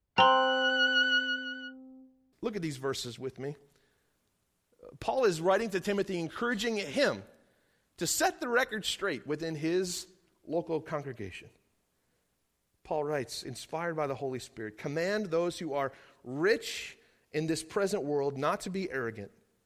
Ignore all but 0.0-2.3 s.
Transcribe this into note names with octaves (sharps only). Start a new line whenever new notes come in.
C4 A#5 C6 F#6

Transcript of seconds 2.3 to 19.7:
Look at these verses with me. Paul is writing to Timothy, encouraging him to set the record straight within his local congregation. Paul writes, inspired by the Holy Spirit, command those who are rich in this present world not to be arrogant,